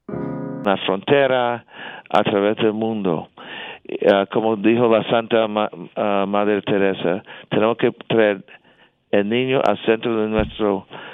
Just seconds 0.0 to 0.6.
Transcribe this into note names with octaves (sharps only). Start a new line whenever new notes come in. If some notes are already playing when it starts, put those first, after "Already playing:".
E2 C#3 F3 G#3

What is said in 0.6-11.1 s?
la frontera, a través del mundo. Uh, como dijo la Santa uh, Madre Teresa, tenemos que traer el niño al centro de nuestro